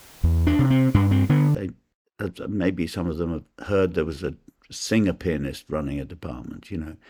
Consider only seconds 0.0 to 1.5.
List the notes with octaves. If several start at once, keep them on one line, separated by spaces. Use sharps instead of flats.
E2
D4
C3
C4
G2 D4
C4
D3 B3